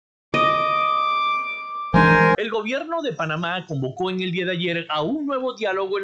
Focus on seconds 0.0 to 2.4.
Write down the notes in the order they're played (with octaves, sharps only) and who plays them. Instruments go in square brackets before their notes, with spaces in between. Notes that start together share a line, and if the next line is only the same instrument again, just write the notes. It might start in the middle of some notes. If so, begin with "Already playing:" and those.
[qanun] D#5 [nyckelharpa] D6
[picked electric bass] E3 G#3 D4 [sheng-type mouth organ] A#4 C5 [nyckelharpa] G#5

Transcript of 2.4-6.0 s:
El gobierno de Panamá convocó en el día de ayer a un nuevo diálogo en